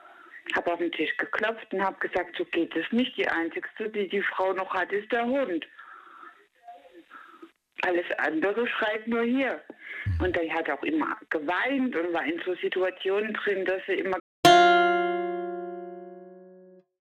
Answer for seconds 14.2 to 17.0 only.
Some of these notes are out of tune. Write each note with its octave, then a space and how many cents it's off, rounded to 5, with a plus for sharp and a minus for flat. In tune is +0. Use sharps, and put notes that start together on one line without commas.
F#3 +0 F4 +0